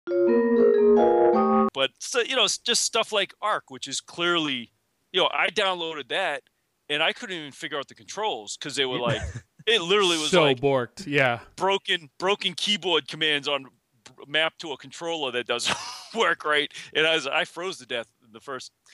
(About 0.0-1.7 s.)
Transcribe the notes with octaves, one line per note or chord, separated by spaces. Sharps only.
F4 C#5
A#3 B3 A#4
G#4 A#4 C5
A#3 G#4
F4 A#4 B4 D#5 F5 G#5
A3 G4 C5 G5 C#6 D#6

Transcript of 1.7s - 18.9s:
But so, you know, it's just stuff like Ark, which is clearly, you know, I downloaded that and I couldn't even figure out the controls because they were like, it literally was so like borked. Yeah. broken, broken keyboard commands on mapped to a controller that doesn't work right. And I was, I froze to death the first